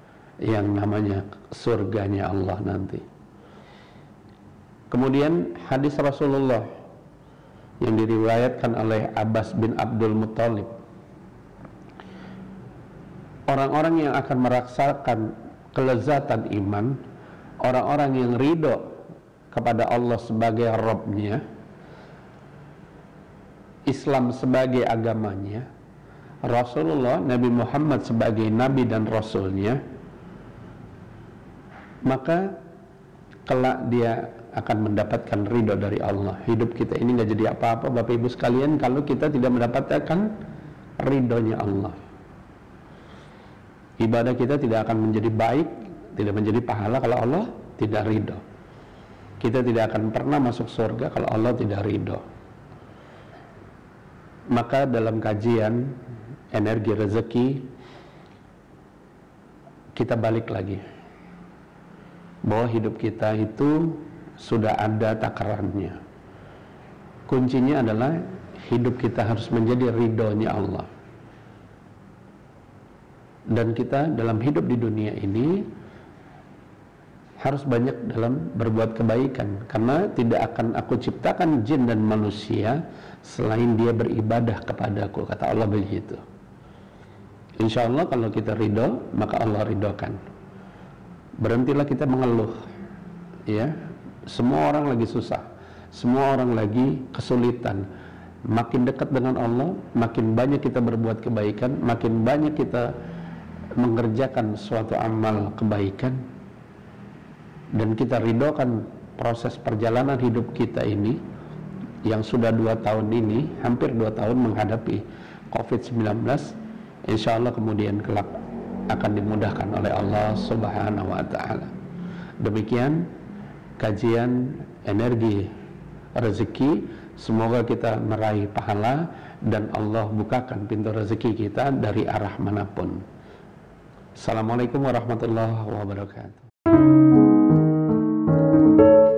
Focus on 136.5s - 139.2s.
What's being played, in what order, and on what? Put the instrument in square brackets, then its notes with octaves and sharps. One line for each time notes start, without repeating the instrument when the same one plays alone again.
[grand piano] E4
C#3 D#4
G#3 B3
D#3
A3
D#3 C#4
D#4
A3
A4 C#5